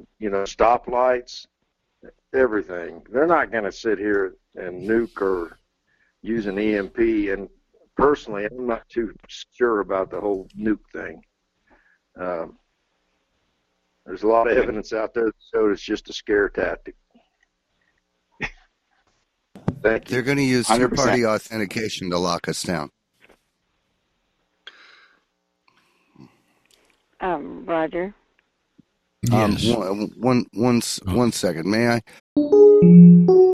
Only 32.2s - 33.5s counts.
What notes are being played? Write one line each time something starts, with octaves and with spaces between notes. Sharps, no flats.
D4
G#4
F3
F#4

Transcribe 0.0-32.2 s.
you know stoplights, everything. They're not going to sit here and nuke or use an EMP. And personally, I'm not too sure about the whole nuke thing. Um, there's a lot of evidence out there that shows it's just a scare tactic. Thank They're going to use 100%. third-party authentication to lock us down. Um, Roger. Um, one, one, one, s- one second, may I?